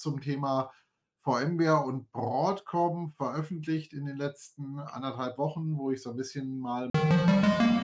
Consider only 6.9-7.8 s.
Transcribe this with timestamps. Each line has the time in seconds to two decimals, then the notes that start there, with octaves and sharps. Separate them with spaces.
6.94 D#3
7.11 F3
7.28 G3
7.43 G#3
7.60 A#3